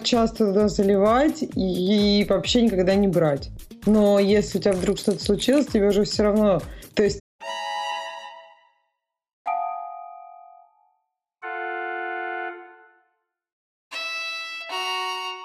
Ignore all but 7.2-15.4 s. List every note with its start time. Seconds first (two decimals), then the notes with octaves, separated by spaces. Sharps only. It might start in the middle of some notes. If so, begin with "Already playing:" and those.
7.42 C#5 E5 G#5 A#5 B5
9.46 F5 F#5 G#5 A5 D#6 D7
11.42 F4 A4 F#5
13.92 E5
14.69 F#4 A#5